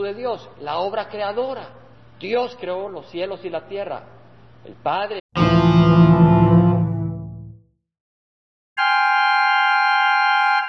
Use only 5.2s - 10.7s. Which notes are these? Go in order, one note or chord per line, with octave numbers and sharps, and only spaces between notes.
C#2 A2 E3 F3
G5 G#5 C6 F6